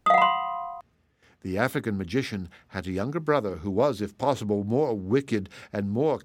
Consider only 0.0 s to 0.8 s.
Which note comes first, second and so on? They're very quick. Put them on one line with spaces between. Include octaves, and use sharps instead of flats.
D#6 F5 F#5 B5 C6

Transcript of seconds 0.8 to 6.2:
The African magician had a younger brother who was, if possible, more wicked and more